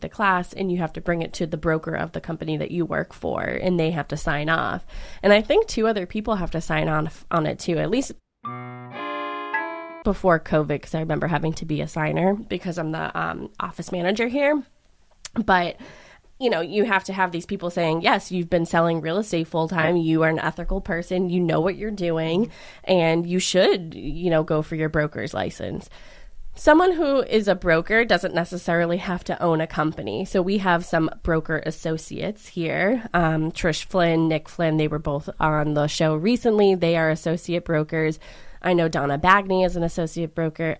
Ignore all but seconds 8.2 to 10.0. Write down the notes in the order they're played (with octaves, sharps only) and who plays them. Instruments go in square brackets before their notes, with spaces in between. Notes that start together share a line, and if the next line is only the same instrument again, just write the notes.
[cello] B2 [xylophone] D6
[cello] D4 D5 [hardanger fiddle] F4 G#4
[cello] E4 [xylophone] A5 G#6 B6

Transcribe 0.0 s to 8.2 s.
the class, and you have to bring it to the broker of the company that you work for, and they have to sign off. And I think two other people have to sign on on it too, at least